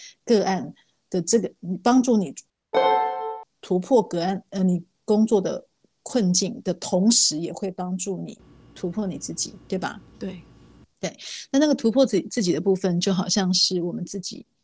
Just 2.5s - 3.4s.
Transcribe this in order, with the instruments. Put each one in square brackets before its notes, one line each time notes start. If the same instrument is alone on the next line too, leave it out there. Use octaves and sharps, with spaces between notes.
[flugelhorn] A4 [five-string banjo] C5 F#5